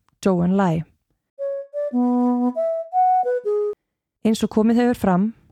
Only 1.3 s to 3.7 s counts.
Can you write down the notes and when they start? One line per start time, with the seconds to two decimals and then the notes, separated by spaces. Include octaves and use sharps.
1.39 C#5
1.74 D5
1.92 B3
2.56 E5
2.93 F#5
3.24 B4
3.45 G#4